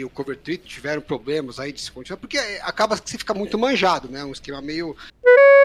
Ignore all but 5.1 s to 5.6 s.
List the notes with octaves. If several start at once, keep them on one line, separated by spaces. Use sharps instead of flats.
B4
C#5